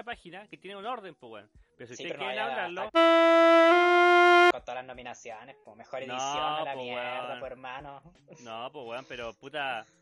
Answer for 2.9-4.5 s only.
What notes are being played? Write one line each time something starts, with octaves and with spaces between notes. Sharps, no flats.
E4
F4